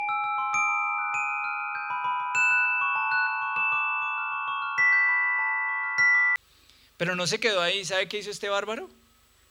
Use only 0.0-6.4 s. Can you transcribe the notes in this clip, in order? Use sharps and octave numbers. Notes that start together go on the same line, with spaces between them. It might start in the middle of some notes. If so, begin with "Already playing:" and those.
Already playing: G#5 D7
E6
E6
C6
D#6 D7
A#5
A#5
F#6
G#5 D#7
F6
F6
F6
G6
B5
B5
B5
F#6 E7
F#6
F#6
C#6
A5
F#6
F#6
C#6
D6 E7
D6
B5
D6
F6
C#6
C#6
F6
G6 B6
G6
B5
B5
A5
A5
C#6
F6
F6 B6
D6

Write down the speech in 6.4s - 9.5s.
Pero no se quedó ahí. ¿Sabe qué hizo este bárbaro?